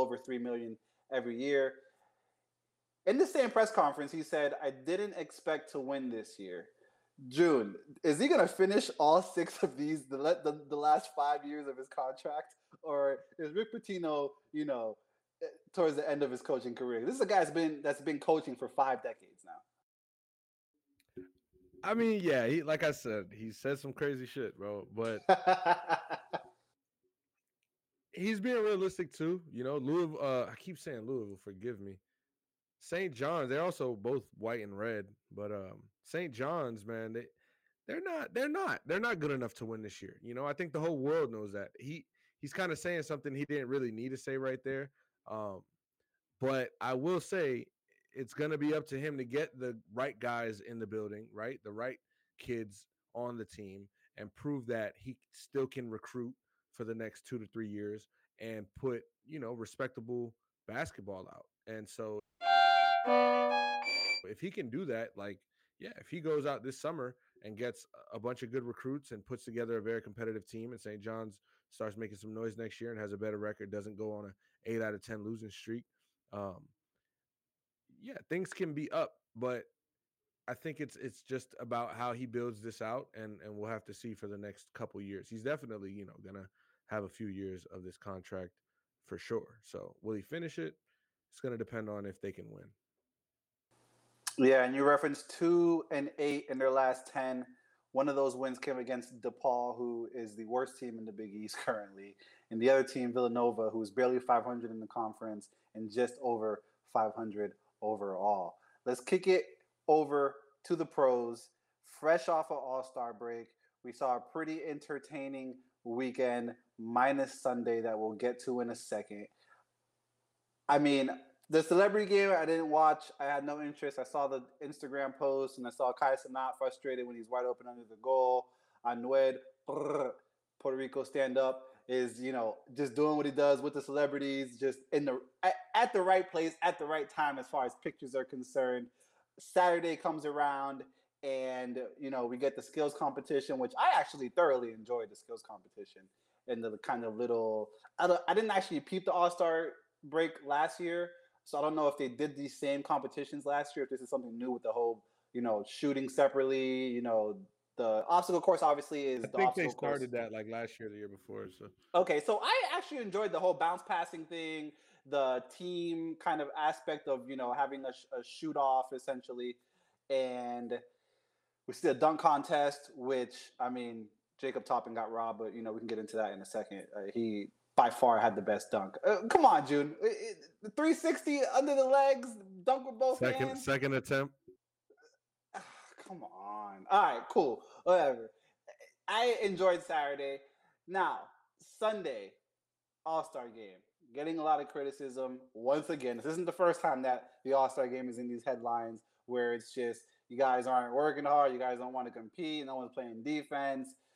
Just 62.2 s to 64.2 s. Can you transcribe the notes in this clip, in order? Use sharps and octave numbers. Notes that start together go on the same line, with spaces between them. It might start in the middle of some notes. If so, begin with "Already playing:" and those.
F5 G5
B3 D5
G#5
D7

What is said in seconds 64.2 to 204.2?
if he can do that, like yeah, if he goes out this summer and gets a bunch of good recruits and puts together a very competitive team, and St. John's starts making some noise next year and has a better record, doesn't go on a eight out of ten losing streak, um, yeah, things can be up, but I think it's it's just about how he builds this out, and and we'll have to see for the next couple years. He's definitely you know gonna have a few years of this contract for sure. So will he finish it? It's gonna depend on if they can win. Yeah, and you referenced two and eight in their last ten. One of those wins came against DePaul, who is the worst team in the Big East currently, and the other team, Villanova, who's barely 500 in the conference and just over 500 overall. Let's kick it over to the pros. Fresh off of All Star break, we saw a pretty entertaining weekend, minus Sunday, that we'll get to in a second. I mean, the celebrity game I didn't watch. I had no interest. I saw the Instagram post and I saw Kai Cenat frustrated when he's wide open under the goal. Anuel, Puerto Rico stand up is you know just doing what he does with the celebrities, just in the at, at the right place at the right time as far as pictures are concerned. Saturday comes around and you know we get the skills competition, which I actually thoroughly enjoyed the skills competition and the kind of little. I, I didn't actually peep the All Star break last year, so I don't know if they did these same competitions last year. If this is something new with the whole you know shooting separately, you know the obstacle course obviously is. I the think they obstacle course. started that like last year, the year before. So Okay, so I actually enjoyed the whole bounce passing thing, the team kind of aspect of you know having a, a shoot off essentially, and we see a dunk contest, which I mean Jacob Toppin got robbed, but you know we can get into that in a second. Uh, he by far had the best dunk. Uh, come on, June, Uh, uh, 360 under the legs, dunk with both second hands. second attempt. Come on. All right, cool. Whatever. I enjoyed Saturday. Now, Sunday, All Star game. Getting a lot of criticism once again. This isn't the first time that the All Star game is in these headlines where it's just you guys aren't working hard, you guys don't want to compete, no one's playing defense.